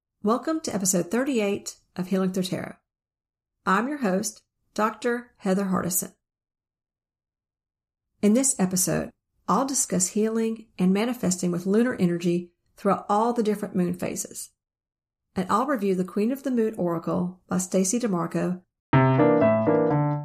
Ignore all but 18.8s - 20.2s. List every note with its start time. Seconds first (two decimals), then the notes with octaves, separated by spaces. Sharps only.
18.93 C3
19.18 E3 A#3 D4
19.41 A2 E5
19.67 E3 A#3 D4
19.90 D3